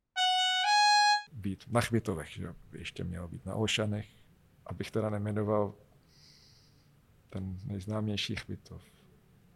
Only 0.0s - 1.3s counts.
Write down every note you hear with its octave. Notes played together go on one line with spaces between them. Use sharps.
F#5
G#5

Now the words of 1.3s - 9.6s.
být. Na Chbitovech, že ještě mělo být na Olšanech, abych teda nemenoval ten nejznámější Chbitov.